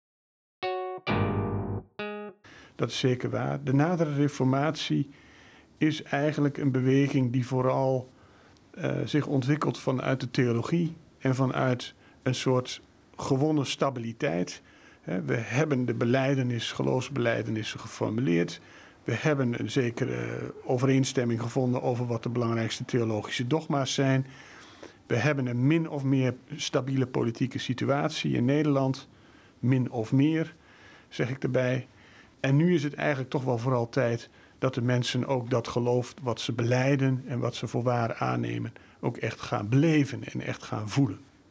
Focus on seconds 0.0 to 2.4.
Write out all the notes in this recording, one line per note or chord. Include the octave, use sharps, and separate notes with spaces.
F#4 C#5
G#1 G2 A#2 G#3 G4 D5
G#3